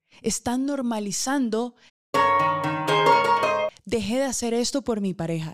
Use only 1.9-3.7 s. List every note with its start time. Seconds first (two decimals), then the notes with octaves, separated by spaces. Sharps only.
2.14 G2 A#4 C#5
2.39 D#3
2.64 D#3
2.87 D#3 G#4 C5
3.06 A#4 C#5
3.12 G#2
3.24 A#4 C#5
3.37 G#2
3.43 C5 D#5